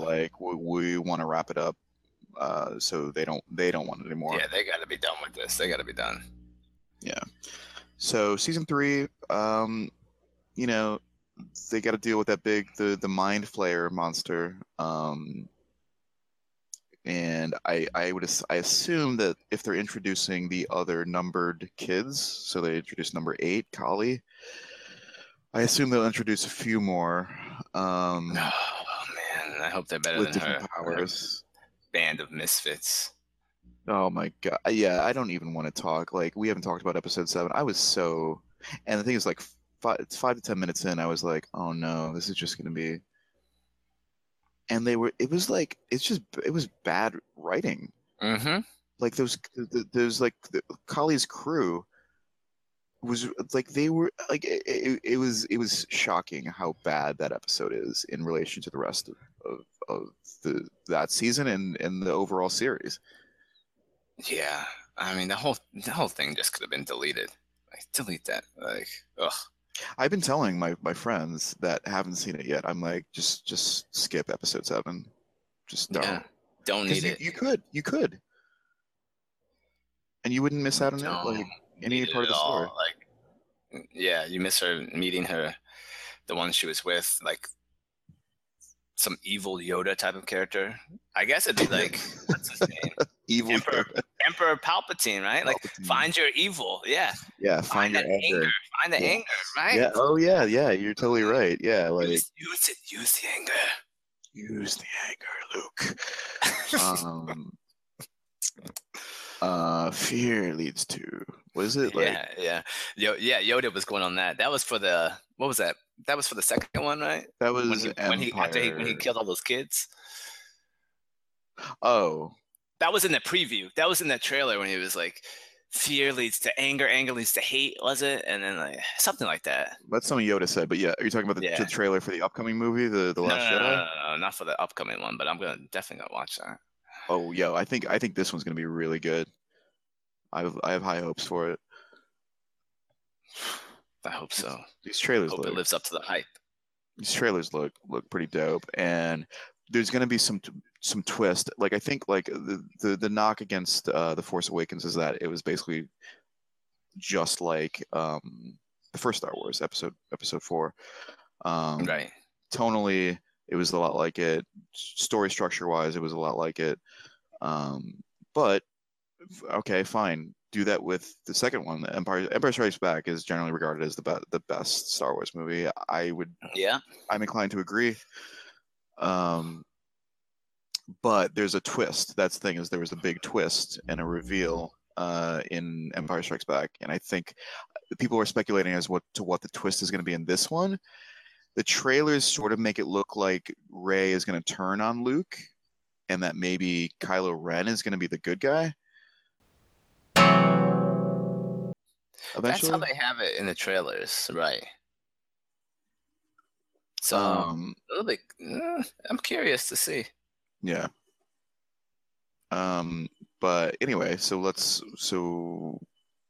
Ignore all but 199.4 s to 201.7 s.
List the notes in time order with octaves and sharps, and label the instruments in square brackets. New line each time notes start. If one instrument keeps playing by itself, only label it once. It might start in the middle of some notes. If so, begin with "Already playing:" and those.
[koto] C3 E3 F#3 A3 C4 F#5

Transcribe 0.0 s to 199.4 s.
are like, we, we want to wrap it up, uh, so they don't they don't want it anymore. Yeah, they got to be done with this. They got to be done. Yeah. So season three, um, you know, they got to deal with that big the the mind flayer monster. Um, and I I would I assume that if they're introducing the other numbered kids, so they introduce number eight, Kali. I assume they'll introduce a few more um, Oh man, I hope they're better with than her, different powers. her band of misfits. Oh my god! Yeah, I don't even want to talk. Like we haven't talked about episode seven. I was so, and the thing is, like five, it's five to ten minutes in, I was like, oh no, this is just gonna be. And they were. It was like it's just it was bad writing. Mm-hmm. Like those, th- those like the, Kali's crew was like they were like it, it, it was it was shocking how bad that episode is in relation to the rest of, of, of the that season and and the overall series. Yeah, I mean the whole the whole thing just could have been deleted. Like delete that. Like ugh. I've been telling my, my friends that haven't seen it yet. I'm like, just just skip episode seven. Just don't. Yeah, don't need you, it. you could, you could, and you wouldn't miss out on it, Don't like any it part of the all. story. Like, yeah, you miss her meeting her, the one she was with, like some evil Yoda type of character. I guess it'd be like what's his name, Evil. Emperor Emperor Palpatine, right? Like find your evil. Yeah, yeah, find, find your anger. anger. Find the Yeah. anger, right? Yeah. Oh yeah, yeah. You're totally right. Yeah, like use, use it. Use the anger. use the anger, Luke. um, uh, fear leads to. What is it like? yeah, yeah, Yo, yeah. Yoda was going on that. That was for the what was that? That was for the second one, right? That was When he, when he after he when he killed all those kids. Oh, That was in the preview. That was in the trailer when he was like, "Fear leads to anger, anger leads to hate." Was it? And then like something like that. that's something Yoda said. But yeah, are you talking about the, Yeah. the trailer for the upcoming movie, the the Last no, no, Jedi? no, no, no, not for the upcoming one, but I'm gonna definitely gonna watch that. Oh, yo, I think I think this one's gonna be really good. I have I have high hopes for it. I hope so. These trailers I Hope it lives up to the hype. these trailers look look pretty dope, and there's gonna be some some twist. Like I think like the the, the knock against uh, the Force Awakens is that it was basically just like um, the first Star Wars episode episode four. Um, Right. tonally It was a lot like it. Story structure wise, it was a lot like it. Um, but okay, fine. Do that with the second one. Empire Empire Strikes Back is generally regarded as the be- the best Star Wars movie. I would. Yeah. I'm inclined to agree. Um, but there's a twist. That's the thing is there was a big twist and a reveal uh, in Empire Strikes Back, and I think people are speculating as what to what the twist is going to be in this one. The trailers sort of make it look like Rey is going to turn on Luke, and that maybe Kylo Ren is going to be the good guy.